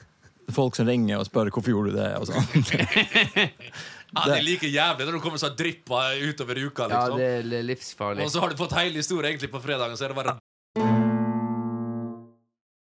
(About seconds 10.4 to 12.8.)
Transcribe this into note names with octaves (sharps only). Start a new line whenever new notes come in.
A#2 A3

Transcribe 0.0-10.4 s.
Folk som ringer og spør hvorfor gjorde du det. Ja, Det er like jævlig når du kommer sånn dryppa utover uka. Ja, liksom. det er livsfarlig. Og så har du fått hele historien egentlig på fredagen, så er det bare å